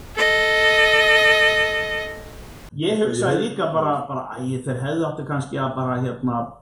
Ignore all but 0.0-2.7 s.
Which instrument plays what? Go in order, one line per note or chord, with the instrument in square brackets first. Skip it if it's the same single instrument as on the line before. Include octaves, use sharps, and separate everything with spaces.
[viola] A4 D#5